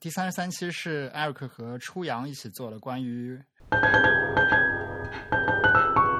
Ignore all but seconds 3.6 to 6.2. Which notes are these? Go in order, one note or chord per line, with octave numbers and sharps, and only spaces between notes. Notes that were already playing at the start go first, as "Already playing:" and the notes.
G6
G#6
G6
G#6
G6
G#6
G6
G6
F#6
E6
C#6